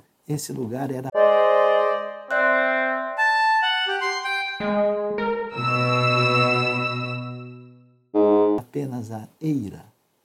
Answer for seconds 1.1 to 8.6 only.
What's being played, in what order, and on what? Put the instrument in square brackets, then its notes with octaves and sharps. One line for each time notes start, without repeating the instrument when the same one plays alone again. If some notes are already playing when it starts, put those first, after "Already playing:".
[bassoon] G#3 [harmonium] C5 D5 [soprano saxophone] D#5
[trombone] C4 [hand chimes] D5 E5 F#6
[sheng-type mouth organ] A5
F#5
G4
C6
G5
[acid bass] G#3
A#4
[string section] B2 E6
[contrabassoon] G#2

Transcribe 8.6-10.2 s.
apenas a eira